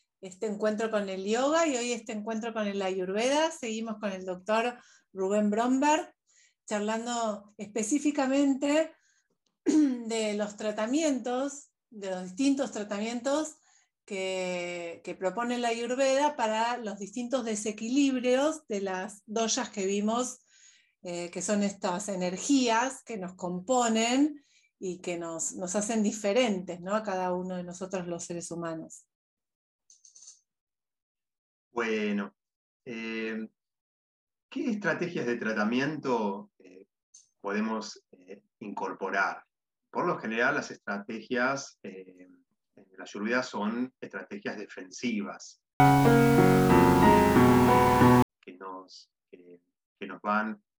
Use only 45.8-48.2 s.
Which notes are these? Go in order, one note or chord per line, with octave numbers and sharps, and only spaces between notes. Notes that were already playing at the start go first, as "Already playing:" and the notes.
Already playing: C#3 F#5
A#3
F#3
F2
G#3 A#5
B2
B3
B2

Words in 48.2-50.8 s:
que nos, que nos van